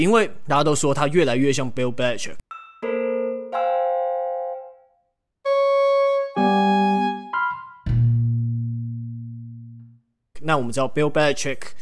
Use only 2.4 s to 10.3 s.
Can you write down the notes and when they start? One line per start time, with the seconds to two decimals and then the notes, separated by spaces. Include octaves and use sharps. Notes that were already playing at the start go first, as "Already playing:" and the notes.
2.51 E6
2.82 A#3 A4 A#4 C5
3.52 C5 F5 G5 G#5 C6 E6
5.45 C#5
6.37 G3 B3 G4 G#5
7.33 B5 C6 F6
7.86 A#2 A#3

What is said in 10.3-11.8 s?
那我们知道 Bill Belichick